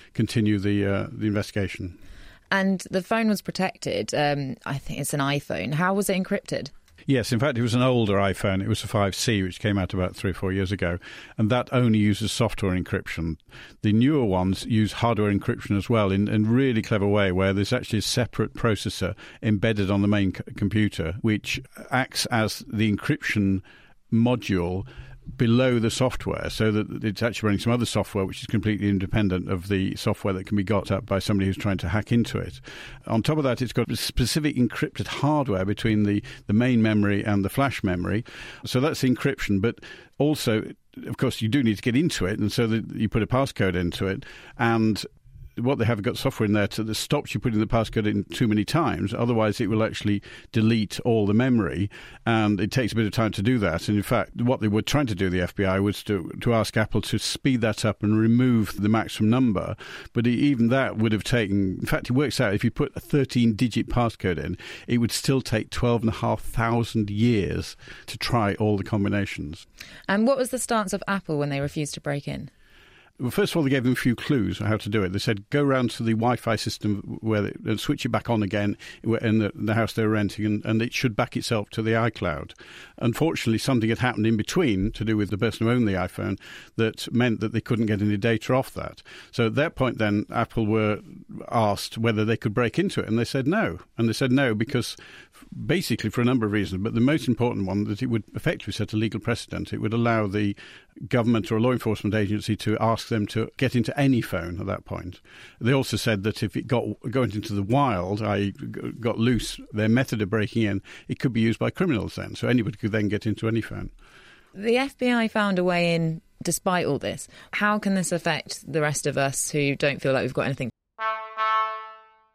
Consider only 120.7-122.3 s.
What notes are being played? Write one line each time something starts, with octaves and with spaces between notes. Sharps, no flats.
A3
A3